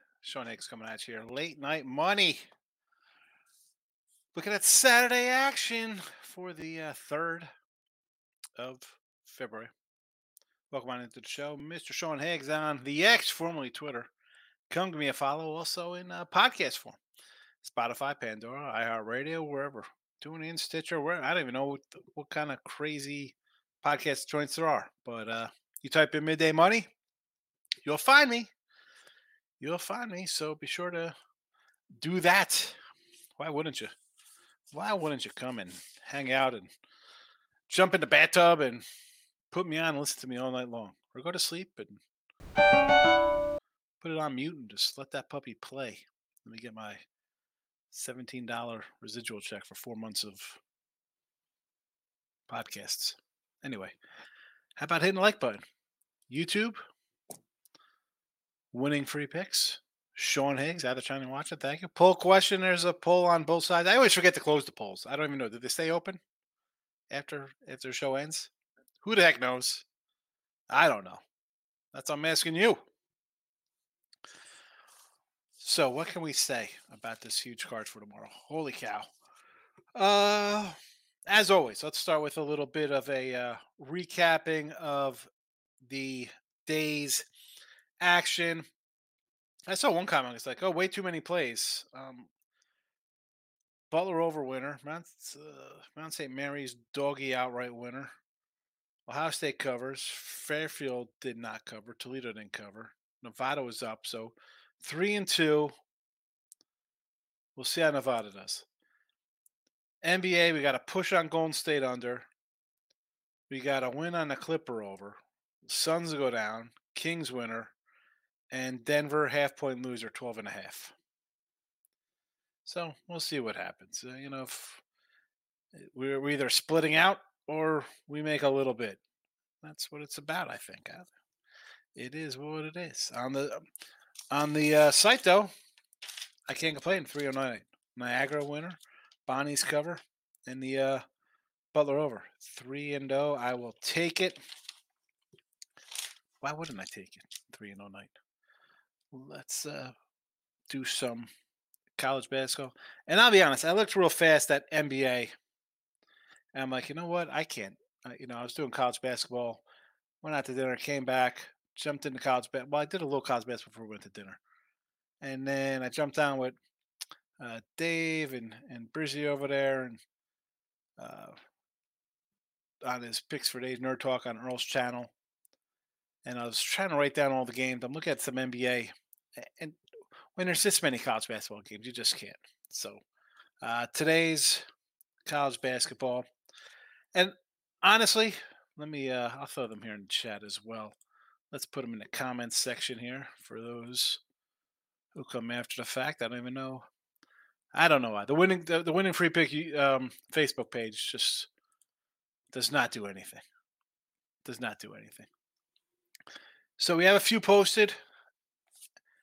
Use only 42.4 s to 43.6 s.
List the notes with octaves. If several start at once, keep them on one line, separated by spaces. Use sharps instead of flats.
D4 G5
C#4
D4 F#5
E4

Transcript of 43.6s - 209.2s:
put it on mute and just let that puppy play. Let me get my $17 residual check for four months of podcasts. Anyway, how about hitting the like button? YouTube, winning free picks. Sean Higgs, either trying to watch it. Thank you. Poll question. There's a poll on both sides. I always forget to close the polls. I don't even know. Did they stay open after after the show ends? Who the heck knows? I don't know. That's I'm asking you. So what can we say about this huge card for tomorrow? Holy cow. Uh as always, let's start with a little bit of a uh, recapping of the day's action. I saw one comment. It's like, oh, way too many plays. Um, Butler over winner. Mount, uh, Mount St. Mary's doggy outright winner. Ohio State covers. Fairfield did not cover. Toledo didn't cover. Nevada was up. So three and two. We'll see how Nevada does. NBA, we got a push on Golden State under. We got a win on the Clipper over. Suns go down. Kings winner. And Denver half point loser, 12 and a half. So we'll see what happens. Uh, you know, if eh, we're, we're either splitting out or we make a little bit. That's what it's about, I think. It is what it is. On the on the uh, site, though, I can't complain. 3098. Niagara winner. Bonnie's cover and the uh, Butler over. 3 and 0. I will take it. Why wouldn't I take it? 3 and 0 night. Let's uh, do some college basketball. And I'll be honest, I looked real fast at NBA. And I'm like, you know what? I can't. You know, I was doing college basketball, went out to dinner, came back, jumped into college basketball. Well, I did a little college basketball before we went to dinner. And then I jumped on with uh, Dave and and Brizzy over there, and uh, on his picks for days nerd talk on Earl's channel. And I was trying to write down all the games. I'm looking at some NBA, and when there's this many college basketball games, you just can't. So uh, today's college basketball, and honestly, let me uh, I'll throw them here in the chat as well. Let's put them in the comments section here for those who come after the fact. I don't even know I don't know why the winning the, the winning free pick um, Facebook page just does not do anything. Does not do anything. So we have a few posted.